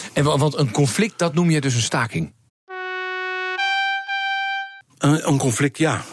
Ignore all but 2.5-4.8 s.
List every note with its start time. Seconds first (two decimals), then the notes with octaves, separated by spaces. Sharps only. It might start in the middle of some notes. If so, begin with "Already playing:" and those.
2.70 F#4
3.58 G5
4.08 G5